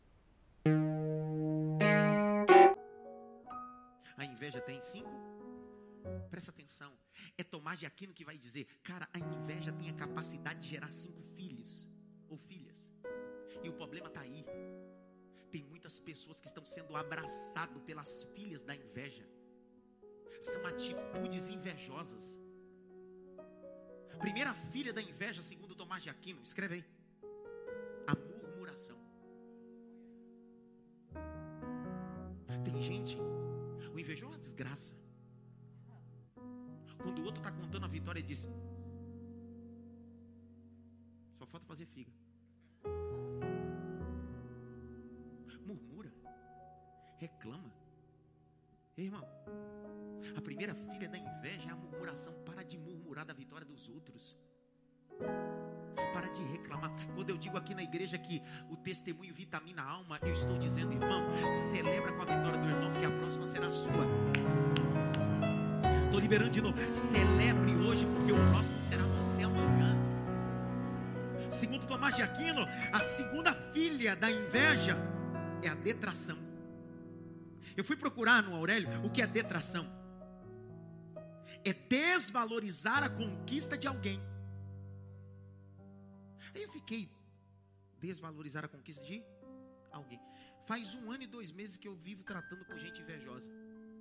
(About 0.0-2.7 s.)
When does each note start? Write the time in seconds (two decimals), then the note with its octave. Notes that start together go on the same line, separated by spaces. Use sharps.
0.66 D#3
1.81 G#3
2.49 F3 F#4 G4